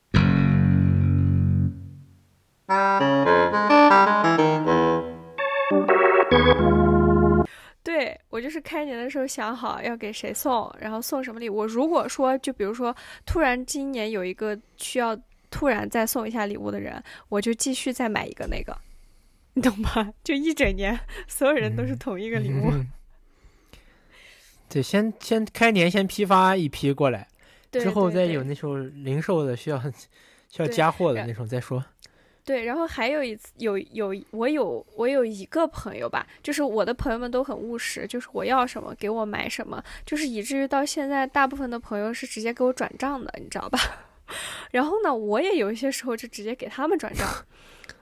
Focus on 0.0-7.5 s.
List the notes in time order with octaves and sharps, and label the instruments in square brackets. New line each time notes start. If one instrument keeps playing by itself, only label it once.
[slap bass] F#1 F#2
[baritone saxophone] G3
C#3
F2
G#3
D4
G3
G#3
E3
D#3
E2
[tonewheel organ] C#5 A5
G3 D4
F#4 G4 A#4 C#5 E5
D#2 B3 G#4 B4 C#6 G#6
D#2 G#3 F4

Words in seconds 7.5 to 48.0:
对我就是开年的时候想好要给谁送，然后送什么礼物。如果说就比如说突然今年有一个需要突然再送一下礼物的人，我就继续再买一个那个，你懂吗？就一整年所有人都是同一个礼物。嗯对，先先开年先批发一批过来，对之后再有那时候零售的需要需要加货的然那种再说。对，然后还有一次有有我有我有一个朋友吧，就是我的朋友们都很务实，就是我要什么给我买什么，就是以至于到现在大部分的朋友是直接给我转账的，你知道吧？然后呢，我也有一些时候就直接给他们转账，